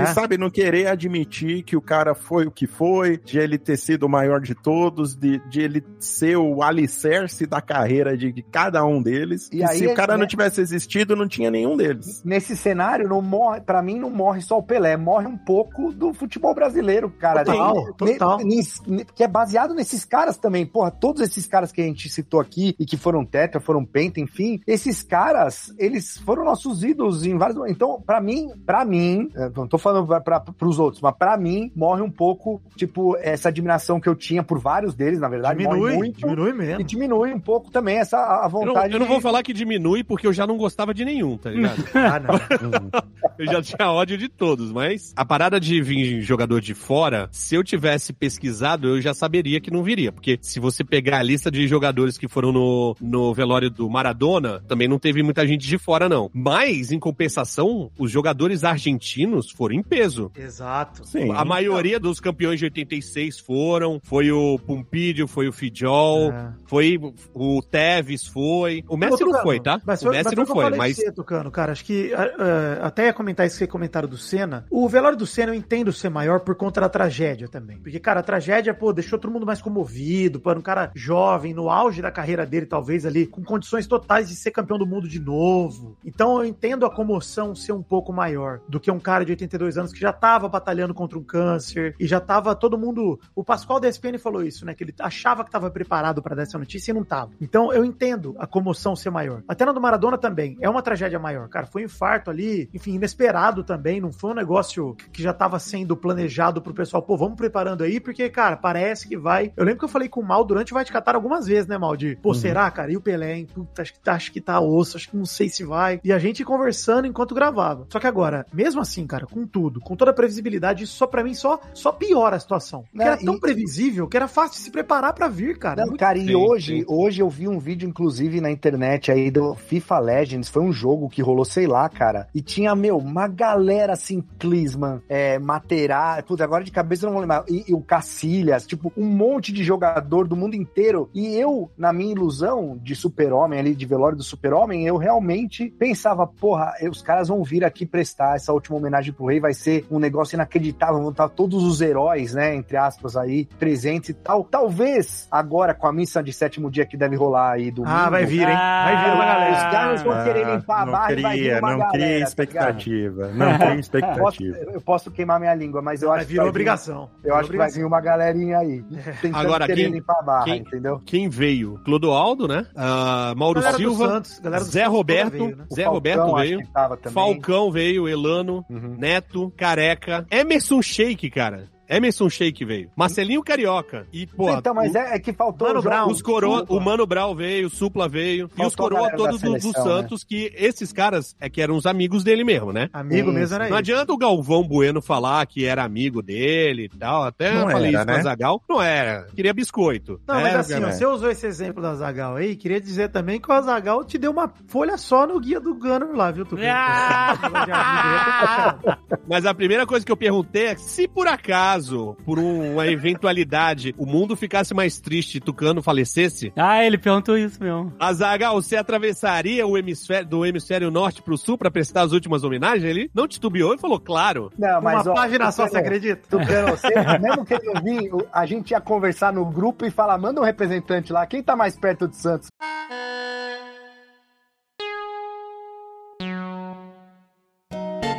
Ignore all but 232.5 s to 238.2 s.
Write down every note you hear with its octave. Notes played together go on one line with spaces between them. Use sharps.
D#4
B3
G#4
F#3
F#3 D#4
C#3 A#3 A4 F5 A5